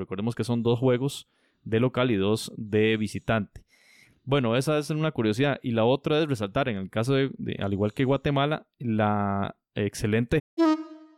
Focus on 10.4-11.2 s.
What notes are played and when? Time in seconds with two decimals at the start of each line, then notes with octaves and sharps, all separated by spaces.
10.58 E4
10.65 D#4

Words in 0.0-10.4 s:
Recordemos que son dos juegos de local y dos de visitante. Bueno, esa es una curiosidad. Y la otra es resaltar, en el caso de, al igual que Guatemala, la excelente